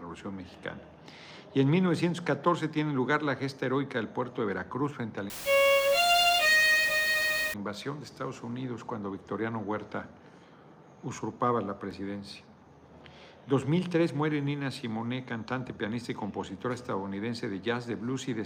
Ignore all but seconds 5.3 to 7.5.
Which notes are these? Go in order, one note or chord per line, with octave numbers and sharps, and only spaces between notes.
C#5
F5
D#5
D#5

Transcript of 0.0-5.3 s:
Revolución Mexicana. Y en 1914 tiene lugar la gesta heroica del puerto de Veracruz frente a la